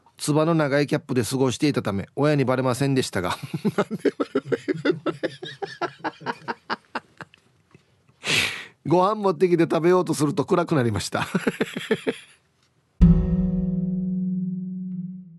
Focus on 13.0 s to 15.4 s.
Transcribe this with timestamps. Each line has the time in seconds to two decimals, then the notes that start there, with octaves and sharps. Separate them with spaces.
13.01 E3 F#3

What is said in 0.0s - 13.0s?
つばの長いキャップで過ごしていたため親にバレませんでしたが。ご飯持ってきて食べようとすると暗くなりました。